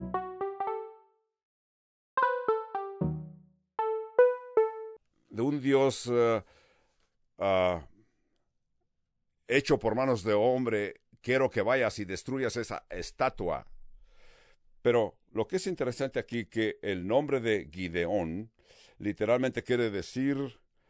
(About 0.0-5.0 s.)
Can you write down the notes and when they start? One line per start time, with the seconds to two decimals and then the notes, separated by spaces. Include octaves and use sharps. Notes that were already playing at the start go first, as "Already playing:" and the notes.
Already playing: C2 B2 F#3 E4
0.14 F#4
0.41 G4
0.60 G4
0.67 A4
2.17 C5
2.23 B4
2.48 A4
2.75 G4
3.01 D#2 D#3 F#3
3.79 A4
4.19 B4
4.57 A4